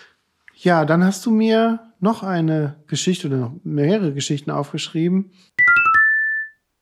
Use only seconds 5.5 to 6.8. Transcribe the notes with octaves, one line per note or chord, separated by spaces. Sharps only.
B6
F6
E7
E6
A6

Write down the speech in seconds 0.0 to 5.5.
Ja, dann hast du mir noch eine Geschichte oder noch mehrere Geschichten aufgeschrieben.